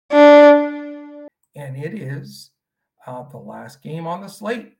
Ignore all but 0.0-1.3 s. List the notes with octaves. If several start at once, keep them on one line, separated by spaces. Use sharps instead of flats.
D4